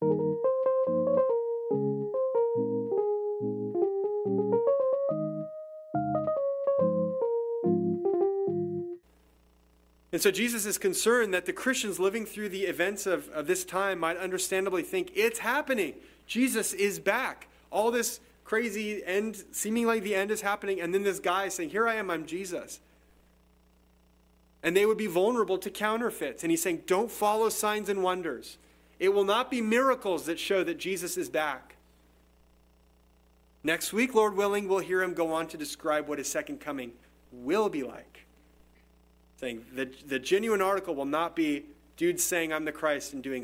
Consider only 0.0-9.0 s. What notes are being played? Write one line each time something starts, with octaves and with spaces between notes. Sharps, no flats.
G2 D#3 G3 A#3 D#4 A#4
G#4
A#4
C5
C5
G2 F3 A#3 D#4 C5
C#5
C5
A#4
C#3 G#3 C#4 G#4
C5
A#4
A#2 G#3 C4 D#4
G4
G#4
A#2 G#3 C4 D#4
F4
G4
G#4
A#2 G3 C#4 G4
G#4
A#4
C#5
C5
C#5
D#3 G#3 D#4 D#5
F2 C#3 G#3 D#4 F5
D#5
D#5
C#5
C#5
G2 F3 G#3 D#4 C5
A#4
G#2 F3 G#3 C4 D#4 F4
G4
F4
G4
G#2 D#3 G3 F4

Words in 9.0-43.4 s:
And so Jesus is concerned that the Christians living through the events of, of this time might understandably think it's happening. Jesus is back. All this crazy end, seeming like the end is happening, and then this guy saying, Here I am, I'm Jesus and they would be vulnerable to counterfeits. And he's saying, don't follow signs and wonders. It will not be miracles that show that Jesus is back. Next week, Lord willing, we'll hear him go on to describe what his second coming will be like. Saying the, the genuine article will not be dudes saying, I'm the Christ and doing